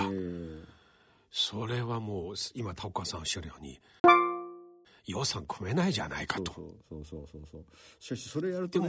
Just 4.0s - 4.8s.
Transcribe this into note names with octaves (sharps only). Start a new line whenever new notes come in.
F4 D6